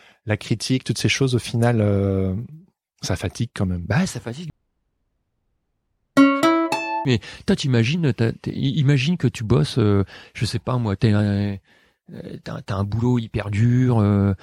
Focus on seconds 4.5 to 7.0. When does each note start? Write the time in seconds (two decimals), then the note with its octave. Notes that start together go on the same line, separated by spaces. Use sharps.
6.17 C#4
6.43 E4
6.72 A5